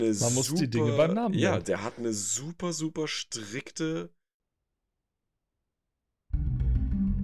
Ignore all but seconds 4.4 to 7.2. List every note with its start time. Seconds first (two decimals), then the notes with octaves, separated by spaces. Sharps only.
6.33 D3
6.46 B2
6.60 A#1
6.75 C4
6.91 G3
7.07 F1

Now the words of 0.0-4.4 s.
eine man super, muss die Dinge beim Namen ja, der hat eine super, super strikte